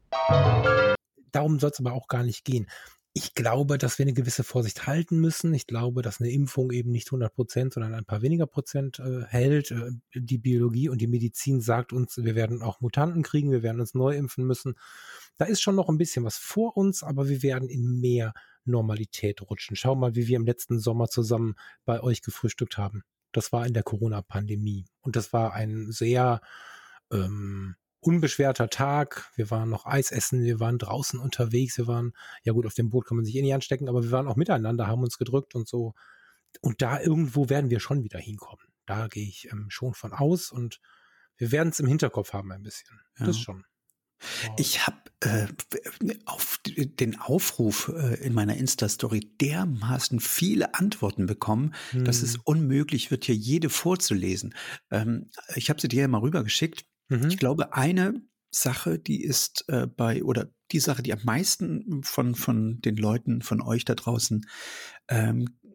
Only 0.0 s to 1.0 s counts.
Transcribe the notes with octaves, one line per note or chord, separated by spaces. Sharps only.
E5 G5 A#5 C#6 D#6
G2 C#3 B4 D#5
D2 A#2 A4 F#5 C6
A4 C5 D6 E6 F6 G#6
G3 C5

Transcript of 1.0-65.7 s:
darum soll es aber auch gar nicht gehen. Ich glaube, dass wir eine gewisse Vorsicht halten müssen. Ich glaube, dass eine Impfung eben nicht 100 Prozent, sondern ein paar weniger Prozent äh, hält. Äh, die Biologie und die Medizin sagt uns, wir werden auch Mutanten kriegen, wir werden uns neu impfen müssen. Da ist schon noch ein bisschen was vor uns, aber wir werden in mehr Normalität rutschen. Schau mal, wie wir im letzten Sommer zusammen bei euch gefrühstückt haben. Das war in der Corona-Pandemie. Und das war ein sehr ähm, unbeschwerter Tag. Wir waren noch Eis essen, wir waren draußen unterwegs, wir waren, ja gut, auf dem Boot kann man sich eh nicht anstecken, aber wir waren auch miteinander, haben uns gedrückt und so. Und da irgendwo werden wir schon wieder hinkommen. Da gehe ich ähm, schon von aus und wir werden es im Hinterkopf haben ein bisschen. Ja. Das schon. Ich habe äh, auf den Aufruf äh, in meiner Insta-Story dermaßen viele Antworten bekommen, hm. dass es unmöglich wird, hier jede vorzulesen. Ähm, ich habe sie dir ja mal rübergeschickt. Mhm. Ich glaube, eine Sache, die ist äh, bei oder die Sache, die am meisten von von den Leuten von euch da draußen ähm,